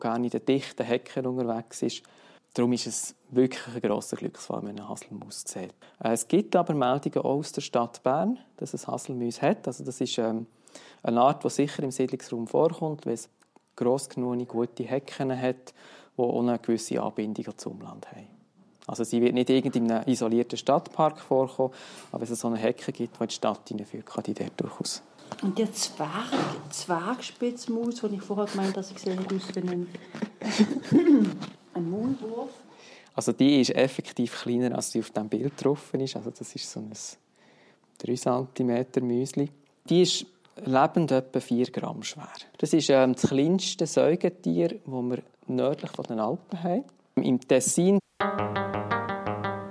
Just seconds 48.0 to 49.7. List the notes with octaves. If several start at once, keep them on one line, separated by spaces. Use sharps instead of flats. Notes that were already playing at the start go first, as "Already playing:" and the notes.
G3 G#3
G#2
G3
G#2
G3 A#3
G3
G#2
G3